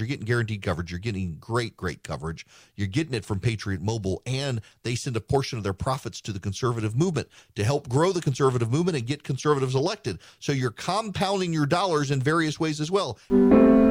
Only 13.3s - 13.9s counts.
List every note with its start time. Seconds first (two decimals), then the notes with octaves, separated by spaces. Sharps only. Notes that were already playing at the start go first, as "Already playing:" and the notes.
Already playing: G3 B3
13.51 A3 C4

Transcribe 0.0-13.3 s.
You're getting guaranteed coverage. You're getting great, great coverage. You're getting it from Patriot Mobile, and they send a portion of their profits to the conservative movement to help grow the conservative movement and get conservatives elected. So you're compounding your dollars in various ways as well.